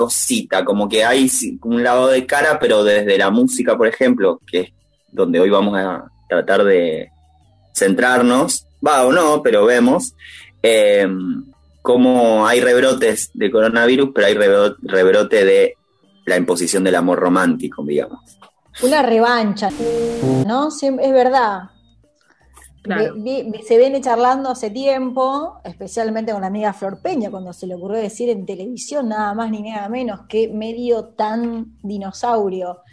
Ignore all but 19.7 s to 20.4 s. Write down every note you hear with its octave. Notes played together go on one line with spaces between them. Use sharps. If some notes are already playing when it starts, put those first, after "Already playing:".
Already playing: D4
A#3
C3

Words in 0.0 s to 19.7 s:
cosita, como que hay un lado de cara, pero desde la música, por ejemplo, que es donde hoy vamos a tratar de centrarnos, va o no, pero vemos. eh, cómo hay rebrotes de coronavirus, pero hay rebro- rebrote de la imposición del amor romántico, digamos. Una revancha,